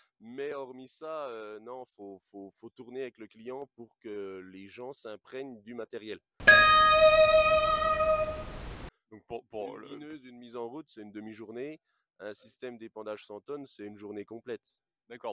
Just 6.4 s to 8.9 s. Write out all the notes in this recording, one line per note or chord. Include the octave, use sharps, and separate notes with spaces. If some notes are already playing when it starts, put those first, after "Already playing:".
D#5 G#6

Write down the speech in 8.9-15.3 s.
Donc pour, pour une mineuse, une mise en route, c'est une demi-journée. Un système d'épandage 100 tonnes, c'est une journée complète. D'accord.